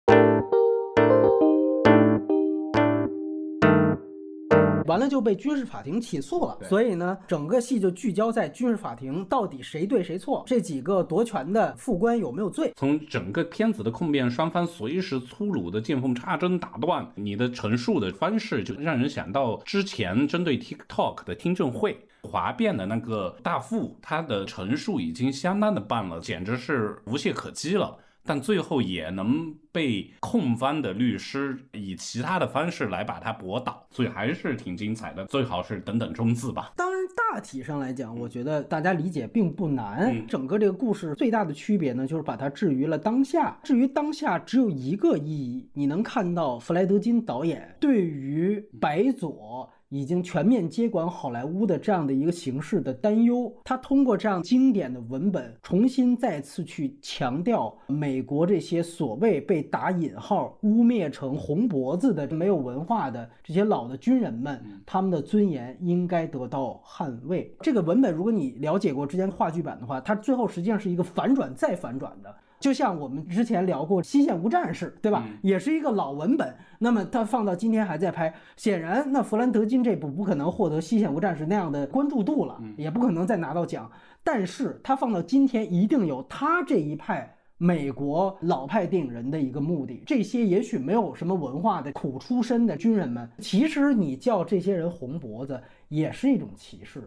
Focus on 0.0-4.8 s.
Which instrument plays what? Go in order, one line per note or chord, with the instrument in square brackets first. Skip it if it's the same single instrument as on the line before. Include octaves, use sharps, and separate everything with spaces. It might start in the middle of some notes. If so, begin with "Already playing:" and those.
[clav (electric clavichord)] A2 A3 D4 [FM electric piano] G4 A#4
[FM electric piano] G4 A#4
[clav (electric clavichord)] A2 A3 D4 [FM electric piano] A#4
[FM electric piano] C5
G4 A#4
D#4 G4
[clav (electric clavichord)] A2 A3 D4 [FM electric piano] D#4 G4
[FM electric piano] D#4 G4
[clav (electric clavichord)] A2 A3 D4
G2 D#3 A3
[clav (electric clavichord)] G2 D#3 A3 [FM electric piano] A#4 D5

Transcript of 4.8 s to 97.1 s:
完了就被军事法庭起诉了。所以呢，整个戏就聚焦在军事法庭到底谁对谁错，这几个夺权的副官有没有罪。从整个片子的控辩双方随时粗。粗鲁的见缝插针打断你的陈述的方式，就让人想到之前针对 TikTok 的听证会，哗变的那个大副，他的陈述已经相当的棒了，简直是无懈可击了。但最后也能被控方的律师以其他的方式来把它驳倒，所以还是挺精彩的。最好是等等中字吧。大体上来讲，我觉得大家理解并不难。整个这个故事最大的区别呢，就是把它置于了当下。至于当下，只有一个意义，你能看到弗莱德金导演对于白左。已经全面接管好莱坞的这样的一个形式的担忧，他通过这样经典的文本，重新再次去强调美国这些所谓被打引号污蔑成红脖子的没有文化的这些老的军人们，他们的尊严应该得到捍卫。这个文本，如果你了解过之前话剧版的话，它最后实际上是一个反转再反转的。就像我们之前聊过《西线无战事》，对吧？也是一个老文本，那么它放到今天还在拍，显然那弗兰德金这部不可能获得《西线无战事》那样的关注度了，也不可能再拿到奖。但是它放到今天，一定有他这一派美国老派电影人的一个目的。这些也许没有什么文化的苦出身的军人们，其实你叫这些人红脖子，也是一种歧视。